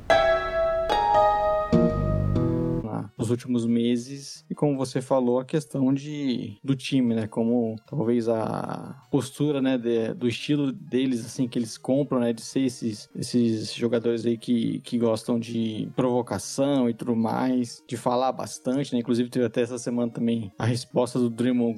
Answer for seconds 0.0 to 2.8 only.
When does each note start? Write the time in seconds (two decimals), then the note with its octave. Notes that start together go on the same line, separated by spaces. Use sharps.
0.10 F#4 E5 G5 G#6
0.89 G#4 A#5
1.14 D#5
1.73 E3 F3 A#3
1.90 G1
2.36 B2 E3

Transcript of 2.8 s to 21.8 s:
na, nos últimos meses. E como você falou, a questão de, do time, né? Como talvez a postura né, de, do estilo deles, assim, que eles compram, né? De ser esses, esses jogadores aí que, que gostam de provocação e tudo mais, de falar bastante, né? Inclusive teve até essa semana também a resposta do Draymond